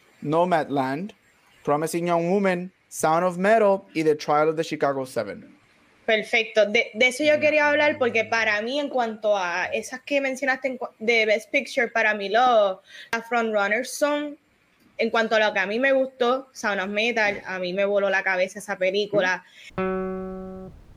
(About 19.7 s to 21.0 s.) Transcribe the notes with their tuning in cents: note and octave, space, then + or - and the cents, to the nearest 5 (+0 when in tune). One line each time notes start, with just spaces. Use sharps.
F#3 +25